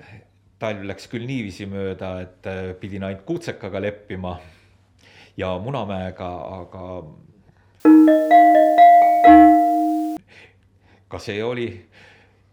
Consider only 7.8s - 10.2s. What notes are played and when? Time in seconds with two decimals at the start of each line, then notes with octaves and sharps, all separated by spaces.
7.85 D#4 A#4
8.07 D#5
8.31 F5
8.55 D#5
8.78 F5
9.02 G5
9.24 D#4 A#4 F5